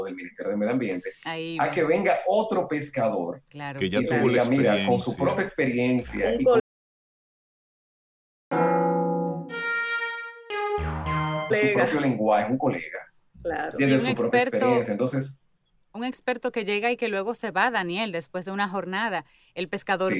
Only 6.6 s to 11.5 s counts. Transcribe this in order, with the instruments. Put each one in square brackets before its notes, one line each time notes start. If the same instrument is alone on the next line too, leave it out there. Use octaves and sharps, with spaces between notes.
[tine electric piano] E3 F3 B3 C#4
[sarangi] A#4
[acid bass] G#4
D#2
[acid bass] D#3 [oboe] C6